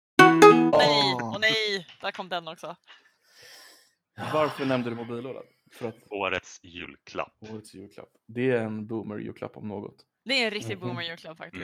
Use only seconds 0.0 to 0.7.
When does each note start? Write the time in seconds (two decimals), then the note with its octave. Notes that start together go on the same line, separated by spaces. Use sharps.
0.19 E3 F#4
0.42 G#4
0.50 B3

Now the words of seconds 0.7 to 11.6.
och nej, och nej. Där kom den också. Varför nämnde du mobillåda? För att Årets julklapp. årets julklapp. Det är en boomer-julklapp om något. Det är en riktig boomer-julklapp faktiskt.